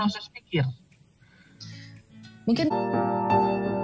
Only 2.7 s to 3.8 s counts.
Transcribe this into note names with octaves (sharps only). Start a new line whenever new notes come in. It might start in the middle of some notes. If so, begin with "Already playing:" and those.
Already playing: A#2 G3 A#3 A5
A#2 G3 A#3
C2 A#2 G3 A5
A#2 G3